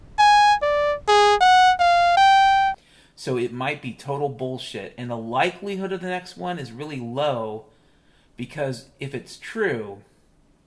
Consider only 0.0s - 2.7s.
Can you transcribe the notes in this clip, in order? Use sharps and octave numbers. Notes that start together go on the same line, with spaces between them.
G#5
D5
G#4
F#5
F5
G5